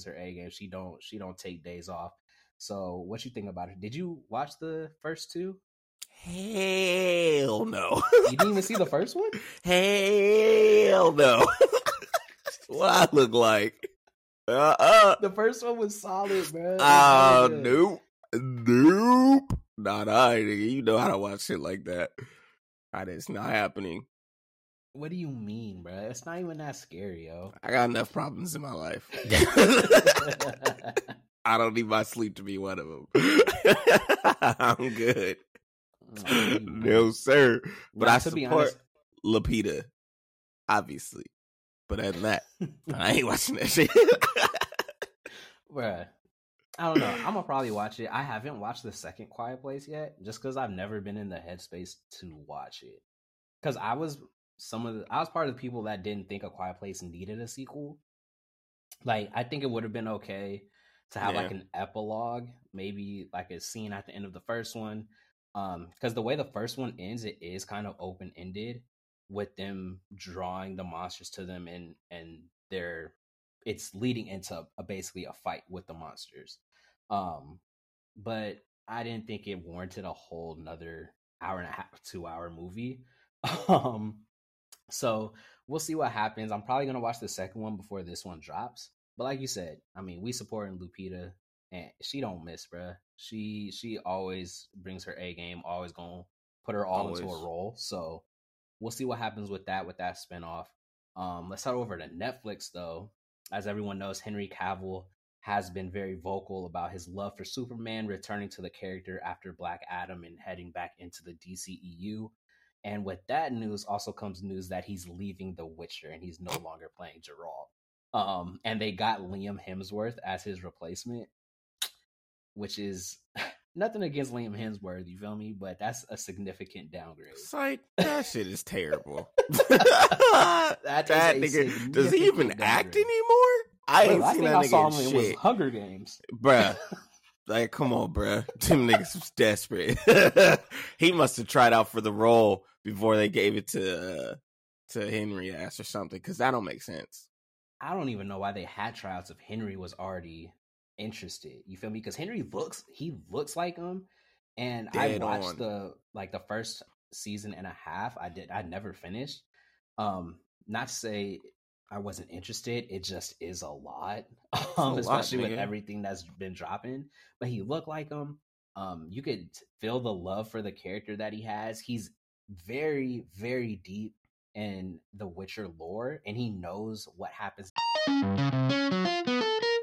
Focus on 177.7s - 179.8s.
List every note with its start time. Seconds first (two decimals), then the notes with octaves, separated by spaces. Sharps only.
177.78 A#5
177.95 D#5
178.07 C#4
178.22 G2
178.38 C#3
178.53 C3
178.69 C#4
178.91 F#3
179.05 F4
179.27 B3
179.41 A4
179.62 A#4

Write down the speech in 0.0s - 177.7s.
her A game. She don't she don't take days off. So what you think about it? Did you watch the first two? Hell no. You didn't even see the first one? Hell no. what I look like? Uh uh. The first one was solid, man. Uh, good. nope. Nope. Not I, nigga. You know how to watch shit like that. That is not happening. What do you mean, bro? It's not even that scary, yo. I got enough problems in my life. I don't need my sleep to be one of them. I'm good. Mm. no, sir. But I support honest- Lupita, obviously. But other than that, I ain't watching that shit. Bruh. I don't know. I'm gonna probably watch it. I haven't watched the second Quiet Place yet, just because I've never been in the headspace to watch it. Because I was some of the, I was part of the people that didn't think a Quiet Place needed a sequel. Like, I think it would have been okay to have Yeah. like an epilogue, maybe like a scene at the end of the first one. Um, because the way the first one ends, it is kind of open ended with them drawing the monsters to them and and they're it's leading into a, basically a fight with the monsters. Um, but I didn't think it warranted a whole another hour and a half, two hour movie. Um, so we'll see what happens. I'm probably gonna watch the second one before this one drops. But like you said, I mean, we supporting Lupita, and she don't miss, bruh. She she always brings her A game. Always gonna put her all into a role. So we'll see what happens with that with that spinoff. Um, let's head over to Netflix though. As everyone knows, Henry Cavill has been very vocal about his love for Superman returning to the character after Black Adam and heading back into the DCEU. And with that news also comes news that he's leaving The Witcher and he's no longer playing Geralt. Um, and they got Liam Hemsworth as his replacement, which is nothing against Liam Hemsworth, you feel me? But that's a significant downgrade. It's like that shit is terrible. that, that nigga does he even act anymore? I ain't Bro, I seen that I saw him in in was shit, Hunger Games. bruh. Like, come on, bruh. Them niggas was desperate. he must have tried out for the role before they gave it to uh, to Henry ass or something, because that don't make sense. I don't even know why they had tryouts if Henry was already interested. You feel me? Because Henry looks he looks like him, and Dead I watched on. the like the first season and a half. I did I never finished. Um, not to say I wasn't interested. It just is a lot, um, lot, especially with nigga. everything that's been dropping. But he looked like him. Um, you could feel the love for the character that he has. He's very, very deep in the Witcher lore, and he knows what happens